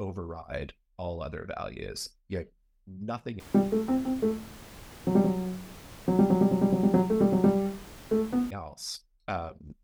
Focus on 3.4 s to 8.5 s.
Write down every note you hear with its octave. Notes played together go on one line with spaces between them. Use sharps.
G3
A3
C4
C4
A3
F#3
G3
F#3
F#3
G3
F#3
G3
F#3
G3
F#3
G3
F#3
A3
G3
F#3
G3
A3
B3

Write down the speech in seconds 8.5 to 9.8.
else um,